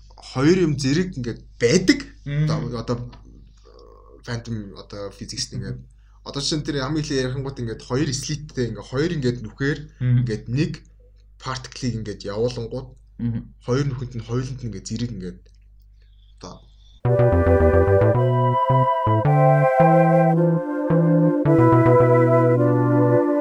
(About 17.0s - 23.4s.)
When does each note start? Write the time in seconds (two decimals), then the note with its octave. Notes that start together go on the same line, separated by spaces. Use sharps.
17.05 B2 G4 B4 D5
17.19 B2
17.32 F2
17.46 F2
17.60 E2
17.73 F2
17.87 G2
18.01 A2
18.15 B2 C5 E5 B5
18.70 C3
19.07 A2
19.25 D3 C5 E5 G5
19.80 E3
20.34 D4 F4 C5
20.90 E3
21.45 D3 E4 B4 E5
21.58 B2
21.72 B2
21.86 B2
22.00 B2
22.54 D4 F4 B4 D5